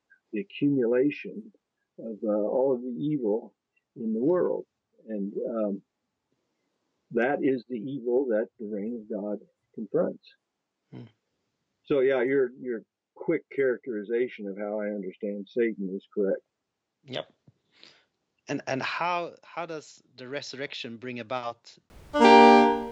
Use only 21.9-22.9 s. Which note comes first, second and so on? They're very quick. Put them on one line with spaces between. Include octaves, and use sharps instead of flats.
D4 A#3 G4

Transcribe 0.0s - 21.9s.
the accumulation of uh, all of the evil in the world, and um, that is the evil that the reign of God confronts. Hmm. So yeah, your your quick characterization of how I understand Satan is correct. Yep. And and how how does the resurrection bring about